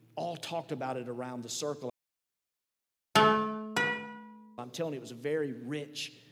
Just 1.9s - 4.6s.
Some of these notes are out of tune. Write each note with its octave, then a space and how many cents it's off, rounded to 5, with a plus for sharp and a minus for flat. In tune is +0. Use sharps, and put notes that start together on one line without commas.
A3 -30
B4 -30